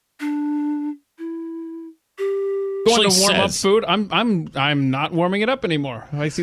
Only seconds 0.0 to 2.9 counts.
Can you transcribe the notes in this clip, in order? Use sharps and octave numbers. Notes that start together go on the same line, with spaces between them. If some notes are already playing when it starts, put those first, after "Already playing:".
D4
E4
G4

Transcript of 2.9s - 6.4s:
going to actually warm up food, I'm I'm I'm not warming it up anymore. If I see